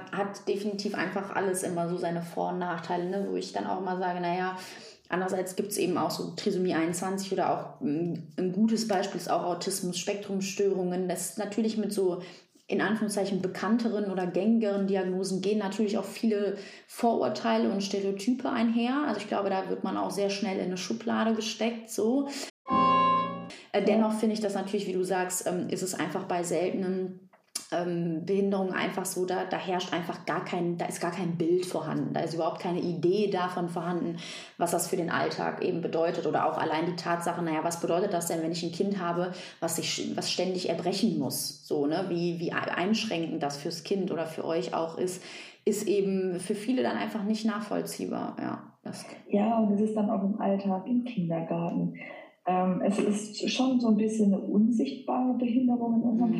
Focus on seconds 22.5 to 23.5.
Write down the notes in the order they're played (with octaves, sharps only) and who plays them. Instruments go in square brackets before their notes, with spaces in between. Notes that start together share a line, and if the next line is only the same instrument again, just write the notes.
[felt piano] A#1 C3 G5 [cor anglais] C5 [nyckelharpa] C#5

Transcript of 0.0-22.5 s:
hat definitiv einfach alles immer so seine Vor- und Nachteile, ne? wo ich dann auch mal sage, naja, Andererseits gibt es eben auch so Trisomie 21 oder auch mm, ein gutes Beispiel ist auch Autismus, Spektrumstörungen. Das ist natürlich mit so in Anführungszeichen bekannteren oder gängigeren Diagnosen gehen natürlich auch viele Vorurteile und Stereotype einher. Also ich glaube, da wird man auch sehr schnell in eine Schublade gesteckt. So.